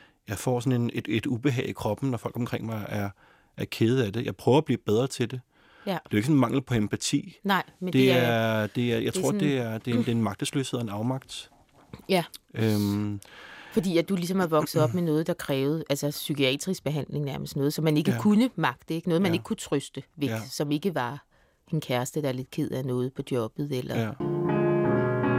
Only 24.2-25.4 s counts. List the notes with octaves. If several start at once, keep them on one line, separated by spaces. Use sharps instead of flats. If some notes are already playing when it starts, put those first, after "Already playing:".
Already playing: D3 F3 G#3
D3 F3 G#3
B2 G#3 C#4
B2 G#3 C#4